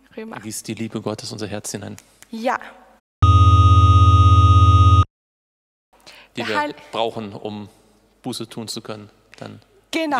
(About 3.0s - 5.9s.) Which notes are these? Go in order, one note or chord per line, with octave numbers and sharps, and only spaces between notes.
F2 G#2 D#6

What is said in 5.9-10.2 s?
Die wir Heil brauchen, um Buße tun zu können, dann genau.